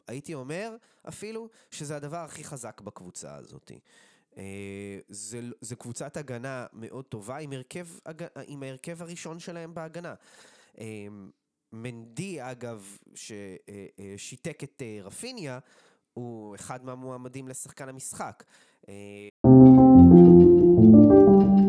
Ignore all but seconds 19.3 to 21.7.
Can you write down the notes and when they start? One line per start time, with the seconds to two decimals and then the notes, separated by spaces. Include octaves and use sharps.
19.44 C3
19.60 C4
19.77 C4
19.95 F2
20.11 F3
20.28 F3
20.43 F3
20.61 F3
20.77 A2
20.93 D4
21.10 G4
21.27 G3
21.43 G3